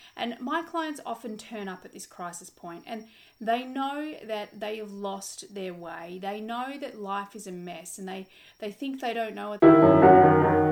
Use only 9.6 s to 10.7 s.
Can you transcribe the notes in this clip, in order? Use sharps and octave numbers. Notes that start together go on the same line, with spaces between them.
D#3 E4
F#2
F#2 F#4
D#3
D#3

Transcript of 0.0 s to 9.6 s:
And my clients often turn up at this crisis point and they know that they have lost their way. They know that life is a mess and they, they think they don't know what